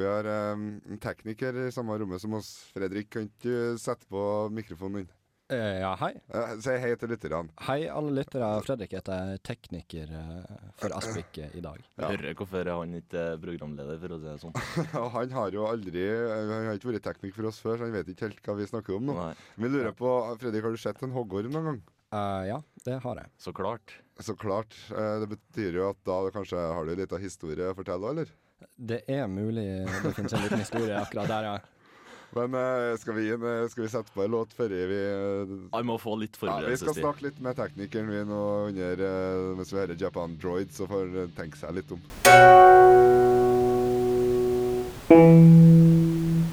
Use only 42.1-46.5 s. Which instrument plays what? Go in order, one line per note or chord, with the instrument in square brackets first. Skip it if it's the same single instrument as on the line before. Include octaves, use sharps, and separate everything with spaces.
[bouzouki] B2 F#4 C#5 G5
[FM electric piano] E3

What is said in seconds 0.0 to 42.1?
Vi har eh, en tekniker i samme rommet som oss. Fredrik, kan ikke du sette på mikrofonen din? Eh, Ja, hei. Eh, si hei til lytterne. Hei, alle lyttere. Fredrik heter tekniker eh, for Aspik i dag. Ja. Hører hvorfor han ikke er programleder, for å si det sånn. Han har jo aldri Han har ikke vært tekniker for oss før, så han vet ikke helt hva vi snakker om nå. Nei, Vi lurer på, Fredrik, har du sett en hoggorm noen gang? Uh, ja, det har jeg. så klart. Så klart. Det betyr jo at da kanskje har du en liten historie å fortelle, eller? Det er mulig det finnes en liten historie akkurat der, ja. Men eh, skal, vi, eh, skal vi sette på en låt før vi eh, Han må få litt ja, Vi skal snakke litt med teknikeren vi nå under eh, mens vi hører Japan Droid, så får han tenke seg litt om.